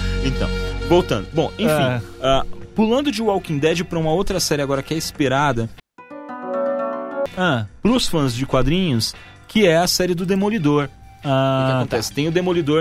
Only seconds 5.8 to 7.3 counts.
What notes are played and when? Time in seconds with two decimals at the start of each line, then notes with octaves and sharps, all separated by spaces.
5.98 B4
6.10 D4
6.29 B3
6.42 F#3
6.53 A3
6.66 D4
6.79 A3
6.93 C6
7.11 C#4